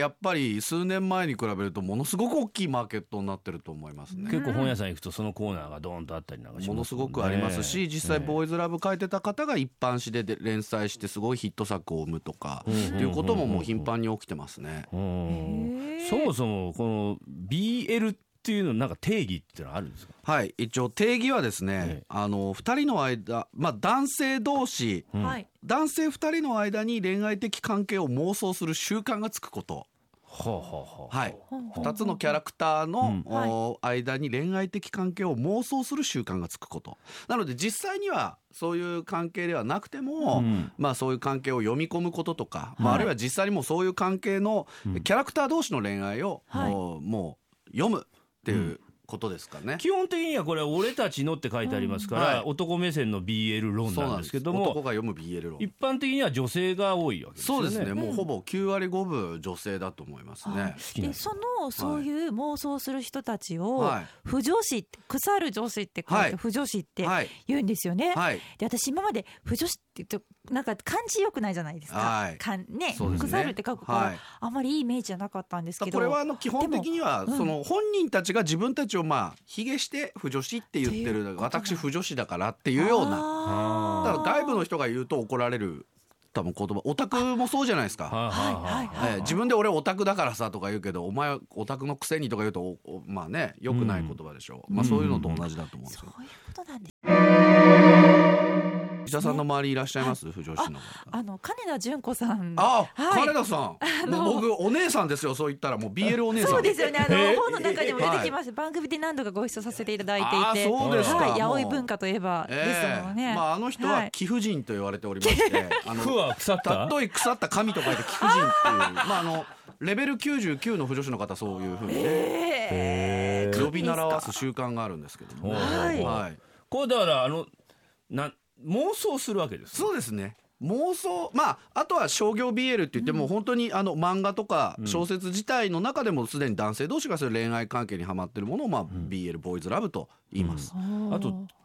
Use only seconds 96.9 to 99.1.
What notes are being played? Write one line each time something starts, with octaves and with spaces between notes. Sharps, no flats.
F3 F#3 D#4 B4 D5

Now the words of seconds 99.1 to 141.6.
石田さんの周りいらっしゃいます？不女子の方。あの金田純子さん。あ、はい。金田さん。もう僕お姉さんですよそう言ったら。もう BL お姉さん。そうですよね。あえーの本の中にも出てきました。番組で何度かご一緒させていただいていて、そうですか。はい、八百文化といえばですもんね。まああの人ははい。貴婦人と言われておりまして、 あの腐った？たっとい腐った神と書いて貴婦人っていう、まああの レベル99の不女子の方そういうふうにね、えー。呼び習わす習慣があるんですけども、はい。はい、これだからあのな妄想するわけですそうですね。妄想まああとは商業 BL って言っても本当にあの漫画とか小説自体の中でもすでに男性同士がそういう恋愛関係にはまってるものをまあ BL ボーイズラブと言います。あと